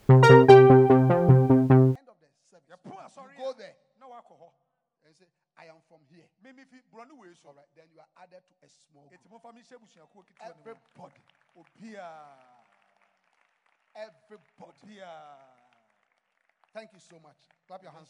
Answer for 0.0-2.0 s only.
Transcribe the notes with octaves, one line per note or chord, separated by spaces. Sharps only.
C3
A#4 A#5
C3
C3 G4 G5
C3
C3
F3
C3
C3
C3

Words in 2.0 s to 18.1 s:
end of the service, Yɛpo you go there No alcohol. and say, "I am from here." Mimi fi buroni wei so. All right, then you are added to a small group. Eti momfa mi hyɛ abusuakuo ketewa no mu. Everybody, everybody. Thank you so much. Clap your hands